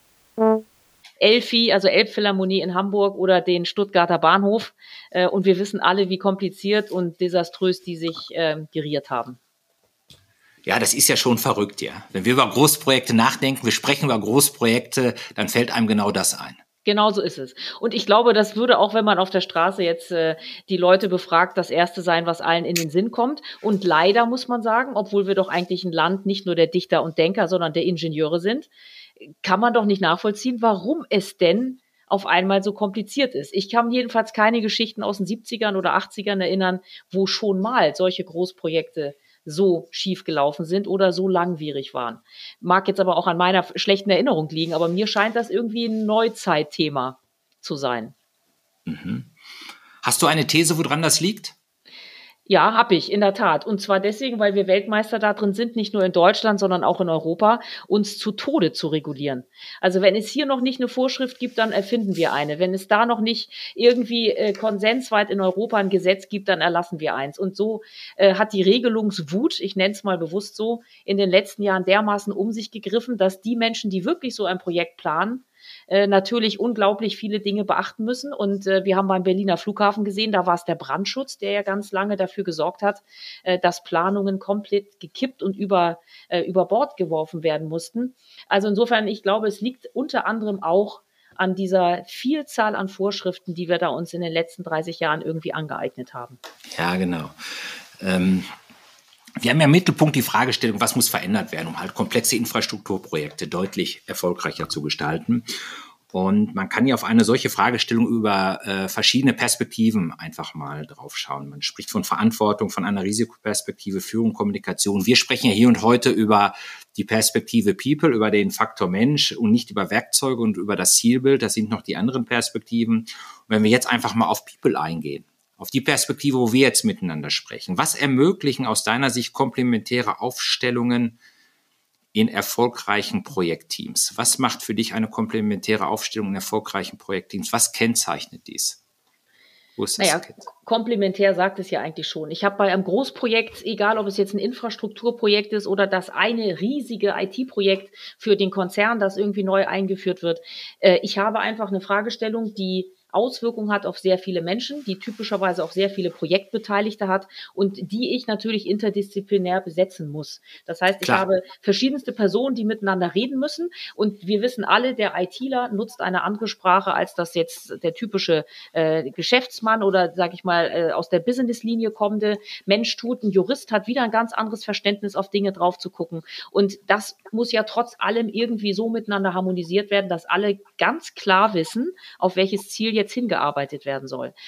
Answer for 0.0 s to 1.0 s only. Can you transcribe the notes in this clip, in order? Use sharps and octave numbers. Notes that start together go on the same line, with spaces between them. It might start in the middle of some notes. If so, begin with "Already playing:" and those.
A3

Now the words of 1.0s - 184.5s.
Elfi, also Elbphilharmonie in Hamburg oder den Stuttgarter Bahnhof. Äh, und wir wissen alle, wie kompliziert und desaströs die sich äh, geriert haben. Ja, das ist ja schon verrückt, ja. Wenn wir über Großprojekte nachdenken, wir sprechen über Großprojekte, dann fällt einem genau das ein. Genau so ist es. Und ich glaube, das würde auch, wenn man auf der Straße jetzt äh, die Leute befragt, das Erste sein, was allen in den Sinn kommt. Und leider muss man sagen, obwohl wir doch eigentlich ein Land nicht nur der Dichter und Denker, sondern der Ingenieure sind, kann man doch nicht nachvollziehen, warum es denn auf einmal so kompliziert ist. Ich kann jedenfalls keine Geschichten aus den 70ern oder 80ern erinnern, wo schon mal solche Großprojekte so schief gelaufen sind oder so langwierig waren. Mag jetzt aber auch an meiner schlechten Erinnerung liegen, aber mir scheint das irgendwie ein Neuzeitthema zu sein. Mhm. Hast du eine These, woran das liegt? Ja, habe ich, in der Tat. Und zwar deswegen, weil wir Weltmeister da drin sind, nicht nur in Deutschland, sondern auch in Europa, uns zu Tode zu regulieren. Also wenn es hier noch nicht eine Vorschrift gibt, dann erfinden wir eine. Wenn es da noch nicht irgendwie äh, konsensweit in Europa ein Gesetz gibt, dann erlassen wir eins. Und so äh, hat die Regelungswut, ich nenne es mal bewusst so, in den letzten Jahren dermaßen um sich gegriffen, dass die Menschen, die wirklich so ein Projekt planen, äh, natürlich unglaublich viele Dinge beachten müssen. Und äh, wir haben beim Berliner Flughafen gesehen, da war es der Brandschutz, der ja ganz lange dafür gesorgt hat, äh, dass Planungen komplett gekippt und über, äh, über Bord geworfen werden mussten. Also insofern, ich glaube, es liegt unter anderem auch an dieser Vielzahl an Vorschriften, die wir da uns in den letzten 30 Jahren irgendwie angeeignet haben. Ja, genau. Ähm, wir haben ja im Mittelpunkt die Fragestellung, was muss verändert werden, um halt komplexe Infrastrukturprojekte deutlich erfolgreicher zu gestalten. Und man kann ja auf eine solche Fragestellung über äh, verschiedene Perspektiven einfach mal draufschauen. Man spricht von Verantwortung, von einer Risikoperspektive, Führung, Kommunikation. Wir sprechen ja hier und heute über die Perspektive People, über den Faktor Mensch und nicht über Werkzeuge und über das Zielbild. Das sind noch die anderen Perspektiven. Und wenn wir jetzt einfach mal auf People eingehen, auf die Perspektive, wo wir jetzt miteinander sprechen. Was ermöglichen aus deiner Sicht komplementäre Aufstellungen in erfolgreichen Projektteams? Was macht für dich eine komplementäre Aufstellung in erfolgreichen Projektteams? Was kennzeichnet dies? Naja, komplementär sagt es ja eigentlich schon. Ich habe bei einem Großprojekt, egal ob es jetzt ein Infrastrukturprojekt ist oder das eine riesige IT-Projekt für den Konzern, das irgendwie neu eingeführt wird, äh, ich habe einfach eine Fragestellung, die Auswirkungen hat auf sehr viele Menschen, die typischerweise auch sehr viele Projektbeteiligte hat und die ich natürlich interdisziplinär besetzen muss. Das heißt, ich Klar. habe verschiedenste Personen, die miteinander reden müssen und wir wissen alle, der ITler nutzt eine andere Sprache als das jetzt der typische äh, Geschäftsmann oder sage ich mal äh, aus der Businesslinie kommende Mensch tut. Ein Jurist hat wieder ein ganz anderes Verständnis auf Dinge drauf zu gucken und das muss ja trotz allem irgendwie so miteinander harmonisiert werden, dass alle ganz klar wissen, auf welches Ziel jetzt hingearbeitet werden soll.